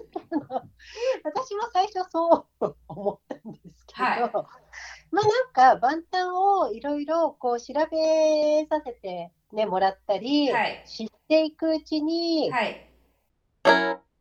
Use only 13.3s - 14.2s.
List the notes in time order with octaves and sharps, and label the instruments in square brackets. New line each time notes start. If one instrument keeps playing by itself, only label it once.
[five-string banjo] F#3 C#4 E4 A#4